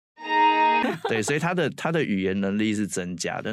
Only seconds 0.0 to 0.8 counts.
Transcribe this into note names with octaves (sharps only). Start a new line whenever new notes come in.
A#3 D#4 G#4 A#5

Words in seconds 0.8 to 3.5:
对，所以他的他的语言能力是增加的。